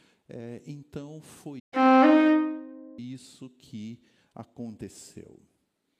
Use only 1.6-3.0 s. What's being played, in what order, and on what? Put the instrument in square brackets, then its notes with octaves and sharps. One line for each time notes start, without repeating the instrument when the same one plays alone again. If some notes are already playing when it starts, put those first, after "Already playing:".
[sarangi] C4
D#4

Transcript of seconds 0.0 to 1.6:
é, então foi